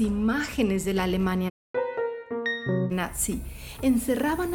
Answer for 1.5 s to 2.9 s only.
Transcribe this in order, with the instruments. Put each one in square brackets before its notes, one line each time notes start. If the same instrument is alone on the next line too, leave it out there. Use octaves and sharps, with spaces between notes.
[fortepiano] B4 C5 A#5
A#4
A#3
[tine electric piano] A#6
C3 F#3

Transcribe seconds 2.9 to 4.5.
nazi, encerraban